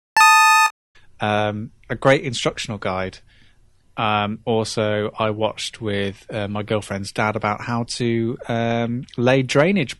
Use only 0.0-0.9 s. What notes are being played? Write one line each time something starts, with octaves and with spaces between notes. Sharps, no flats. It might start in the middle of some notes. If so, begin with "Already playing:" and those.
A5 D#6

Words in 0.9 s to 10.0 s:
Um, a great instructional guide. Um, also, I watched with uh, my girlfriend's dad about how to um, lay drainage